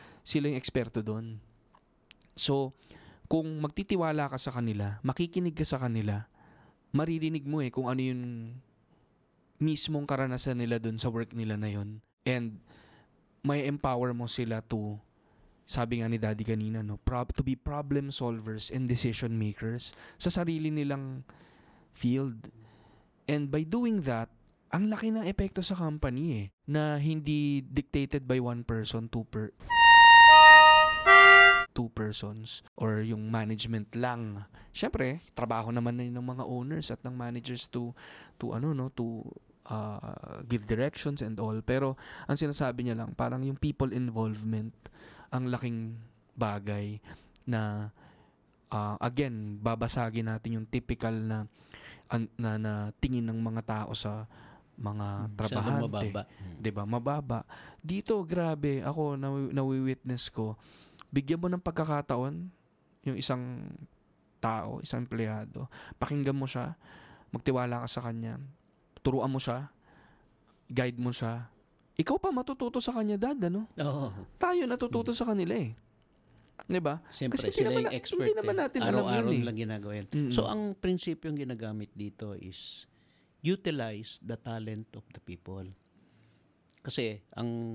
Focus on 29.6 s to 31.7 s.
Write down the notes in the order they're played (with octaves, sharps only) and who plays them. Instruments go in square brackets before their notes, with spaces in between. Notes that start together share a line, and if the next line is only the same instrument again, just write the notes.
[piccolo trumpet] A#5
[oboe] D#5
[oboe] G4 [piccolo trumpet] F5